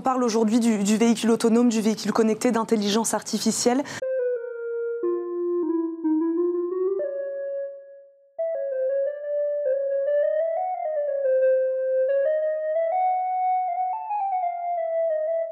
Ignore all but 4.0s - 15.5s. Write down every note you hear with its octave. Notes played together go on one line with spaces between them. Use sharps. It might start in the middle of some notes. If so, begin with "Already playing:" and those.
C5
B4
A#4
F4
D#4
E4
D#4
E4
F4
F4
F#4
G4
D5
C#5
E5
C#5
C5
C#5
D5
D5
C5
C#5
C#5
D5
D#5
E5
F#5
F5
D#5
D5
C#5
C5
C5
C#5
D#5
D#5
E5
F#5
F5
F#5
A5
G#5
G5
F#5
F5
E5
D#5
E5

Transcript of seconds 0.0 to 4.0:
on parle aujourd'hui du, véhicule autonome, du véhicule connecté, d'intelligence artificielle,